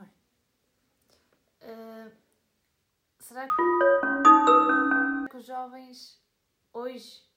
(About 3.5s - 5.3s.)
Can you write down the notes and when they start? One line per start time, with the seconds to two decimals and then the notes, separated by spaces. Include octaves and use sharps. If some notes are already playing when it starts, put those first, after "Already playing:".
Already playing: D#6
3.59 F4
3.81 C#5
4.03 C#4
4.25 D#4 D#6
4.47 B4 E6
4.69 C#4
4.91 C#4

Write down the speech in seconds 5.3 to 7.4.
que os jovens hoje